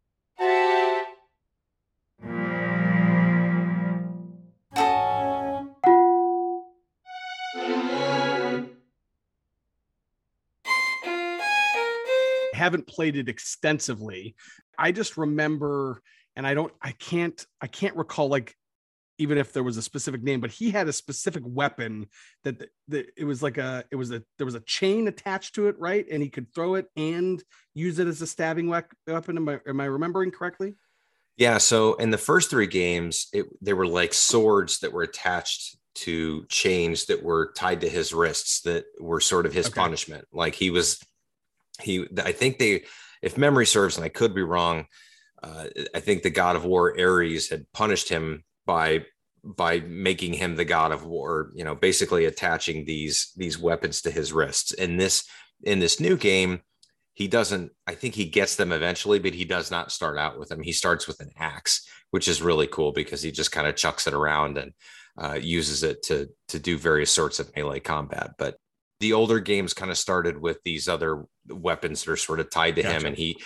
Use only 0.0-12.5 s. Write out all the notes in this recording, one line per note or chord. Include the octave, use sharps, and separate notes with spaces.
F#4 G4 C5 E5 F#5 A5
A#2 F3 G3
C#4 F#4 A4 D#5
F4 F#5
F#5
B3 C4 F4 A4
C#3 B4 C#5 G#5 F6 B6
B3 F#4
C6
F4
G#5
A#4
C5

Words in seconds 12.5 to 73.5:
haven't played it extensively. I just remember and I don't I can't I can't recall like even if there was a specific name, but he had a specific weapon that, that it was like a it was a there was a chain attached to it, right? And he could throw it and use it as a stabbing weapon. Am I am I remembering correctly? Yeah. So in the first three games, it, they were like swords that were attached to chains that were tied to his wrists that were sort of his okay. punishment. Like he was, he, I think they, if memory serves, and I could be wrong, uh, I think the god of war Ares had punished him by by making him the god of war you know basically attaching these these weapons to his wrists in this in this new game he doesn't i think he gets them eventually but he does not start out with them he starts with an axe which is really cool because he just kind of chucks it around and uh, uses it to to do various sorts of melee combat but the older games kind of started with these other weapons that are sort of tied to gotcha. him and he